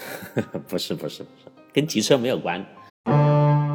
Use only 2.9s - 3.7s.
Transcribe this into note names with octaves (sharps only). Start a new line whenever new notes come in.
D3